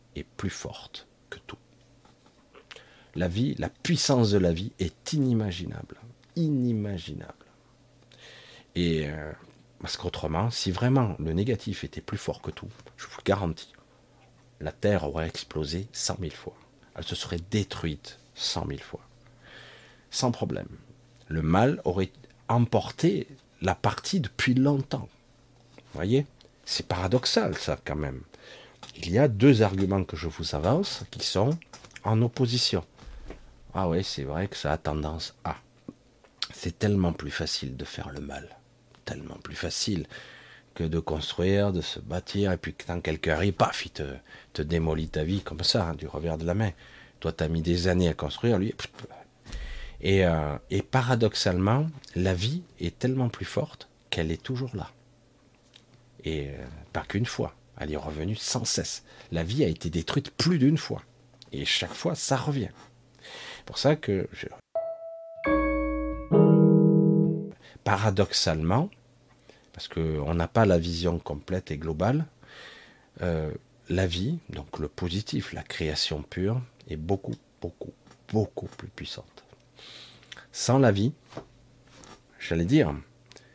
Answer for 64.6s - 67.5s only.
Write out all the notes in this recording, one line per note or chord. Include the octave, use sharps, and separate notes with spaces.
E5
A1 D#4 C#5 C#6 G#6 C#7
D#3 E3 G3 E4 G#4 A#4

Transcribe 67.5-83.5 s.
paradoxalement, parce qu'on n'a pas la vision complète et globale, euh, la vie, donc le positif, la création pure, est beaucoup, beaucoup, beaucoup plus puissante. Sans la vie, j'allais dire,